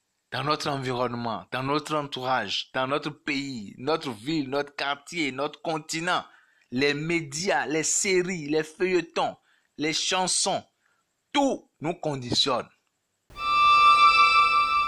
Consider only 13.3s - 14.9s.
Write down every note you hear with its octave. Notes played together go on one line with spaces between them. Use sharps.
D6 E6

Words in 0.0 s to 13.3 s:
dans notre environnement, dans notre entourage, dans notre pays, notre ville, notre quartier, notre continent, les médias, les séries, les feuilletons, les chansons, tout nous conditionne.